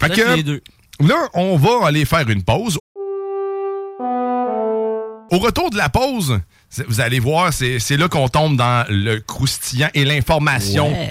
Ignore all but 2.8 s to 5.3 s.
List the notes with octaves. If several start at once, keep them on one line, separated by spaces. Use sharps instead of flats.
G4
B3
A3